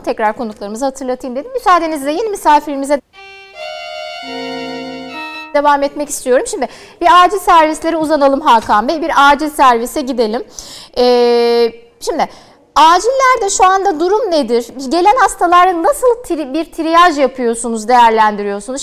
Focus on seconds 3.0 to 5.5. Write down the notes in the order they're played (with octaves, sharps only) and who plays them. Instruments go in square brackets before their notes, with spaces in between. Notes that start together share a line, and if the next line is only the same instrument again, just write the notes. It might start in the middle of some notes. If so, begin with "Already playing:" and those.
[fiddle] G4
[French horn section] D#5 [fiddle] F5 F#5
[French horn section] E2 C4 [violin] A#4
[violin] D#4 E6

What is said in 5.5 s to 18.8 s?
devam etmek istiyorum. Şimdi bir acil servislere uzanalım Hakan Bey. Bir acil servise gidelim. E, şimdi Acillerde şu anda durum nedir? Gelen hastalara nasıl tri, bir triyaj yapıyorsunuz, değerlendiriyorsunuz?